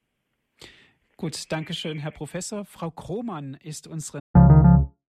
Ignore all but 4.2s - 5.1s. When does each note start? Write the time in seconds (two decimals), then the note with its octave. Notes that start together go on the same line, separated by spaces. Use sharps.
4.35 C#2 C#3 F3
4.50 D#3
4.64 F3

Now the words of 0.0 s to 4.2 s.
Gut, danke schön, Herr Professor. Frau Krohmann ist unsere